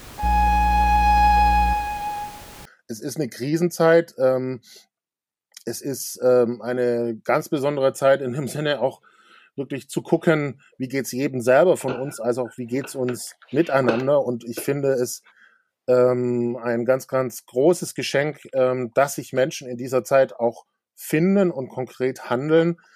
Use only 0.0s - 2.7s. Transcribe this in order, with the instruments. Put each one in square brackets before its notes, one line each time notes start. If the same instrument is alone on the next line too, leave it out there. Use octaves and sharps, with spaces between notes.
[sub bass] A#1 [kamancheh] G#5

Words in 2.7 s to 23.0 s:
es ist eine Krisenzeit. Ähm, es ist ähm, eine ganz besondere Zeit in dem Sinne auch wirklich zu gucken, wie geht's jedem selber von uns, also auch wie geht's uns miteinander. Und ich finde es ähm, ein ganz, ganz großes Geschenk, ähm, dass sich Menschen in dieser Zeit auch finden und konkret handeln,